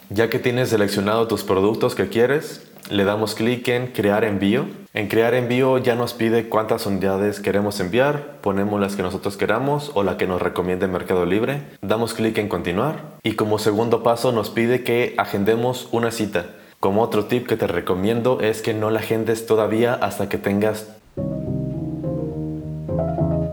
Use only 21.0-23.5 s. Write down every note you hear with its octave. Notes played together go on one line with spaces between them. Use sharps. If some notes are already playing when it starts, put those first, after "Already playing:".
C2 C3 D#3 C#5
D#5
C2 C3 D#3
D#2 C#3 E3
D#2 C#3 E3 C5
A#4
D#2 D#3
D#2 D#3
E2 C#3 E3 C5
E5
F5
E2 C#3 E3 E5
D#5